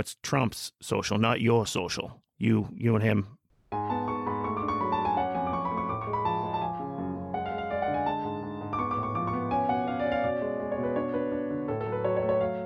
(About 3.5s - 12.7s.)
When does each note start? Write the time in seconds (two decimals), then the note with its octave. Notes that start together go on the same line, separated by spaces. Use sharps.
3.72 G#2 G#5
3.90 B3 A5
4.08 G#2 C#6
4.26 G#2 B5
4.44 A3 C#6
4.57 D6
4.62 D4
4.68 C#6
4.80 F#3 B5
4.92 A5
4.98 F#3
5.05 G#5
5.17 C#4 F#5
5.35 F2 G#5
5.47 D6
5.53 F2 C#6
5.65 B5
5.71 A3
5.77 C#6
5.89 A2 D6
6.01 C#6
6.07 G#3
6.13 B5
6.25 F3 A5
6.44 G#3
6.54 A5
6.61 F3 G#5
6.80 C#3
6.98 F#2
7.16 F#2
7.34 G#3 F#5
7.46 F5
7.52 G#3
7.58 F5
7.70 G#3 D5
7.82 F#5
7.88 D3
7.94 G#5
8.06 G#3 A5
8.25 G#2
8.43 G#2
8.61 G#2
8.73 D6
8.78 B3 C#6
8.91 D6
8.97 A2
9.03 C#6
9.15 F3 D6
9.27 C#6
9.33 B3
9.51 C#4 G#5
9.69 B2 F#5
9.87 C#4 F5
9.99 D5
10.05 C#4
10.12 F5
10.24 B2 D5
10.42 G#3
10.60 G#3
10.72 C#5
10.78 B2
10.83 B4
10.96 D4 C#5
11.14 D4 B4
11.32 D4
11.50 D3
11.68 A2 A4
11.81 A4
11.86 F#3
11.92 B4
12.04 F#3 C#5
12.17 C#5
12.23 A3
12.29 C#5
12.41 F#3 F5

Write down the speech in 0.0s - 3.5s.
it's Trump's social, not your social. You you and him